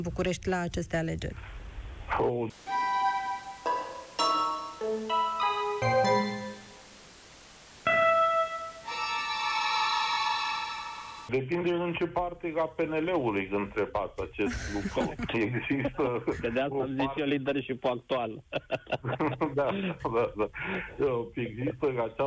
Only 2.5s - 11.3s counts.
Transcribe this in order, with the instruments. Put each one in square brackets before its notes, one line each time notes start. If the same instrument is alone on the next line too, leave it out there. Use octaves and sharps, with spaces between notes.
[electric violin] G5 B5
[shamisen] C5 C#5 B5
[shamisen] D#3 F#3 E4 [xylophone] A#5 C#6 E6
[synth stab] A3
E5 B5
G#4 B5 D#6
A#2 C5 G5 C7
G#2 B5 A6 C7
[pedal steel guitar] E5
[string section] A5 A#5 C#6 D6 E6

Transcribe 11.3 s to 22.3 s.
depinde în ce parte a PNL-ului întrebați acest lucru. Există... De, de asta am zis eu leadership actual. da, da, da. Există acea